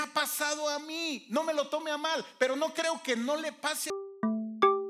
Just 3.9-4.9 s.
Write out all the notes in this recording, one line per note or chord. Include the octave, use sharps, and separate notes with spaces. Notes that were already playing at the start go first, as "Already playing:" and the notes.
Already playing: G4
A3
G4 D6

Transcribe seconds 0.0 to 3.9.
ha pasado a mí, no me lo tome a mal, pero no creo que no le pase